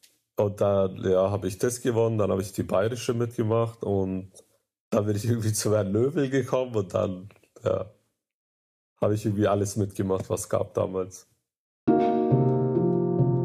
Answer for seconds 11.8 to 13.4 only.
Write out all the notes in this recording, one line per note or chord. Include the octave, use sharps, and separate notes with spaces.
A#3 D#4 F#4
C3
F3
C3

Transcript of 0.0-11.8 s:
Und dann ja, habe ich das gewonnen, dann habe ich die bayerische mitgemacht und dann bin ich irgendwie zu Herrn Löwel gekommen und dann ja, habe ich irgendwie alles mitgemacht, was gab damals.